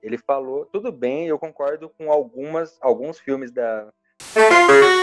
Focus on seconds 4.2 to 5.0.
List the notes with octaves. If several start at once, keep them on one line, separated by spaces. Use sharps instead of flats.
A3
F4
C#3
F#4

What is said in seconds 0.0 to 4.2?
Ele falou, tudo bem, eu concordo com algumas, alguns filmes da,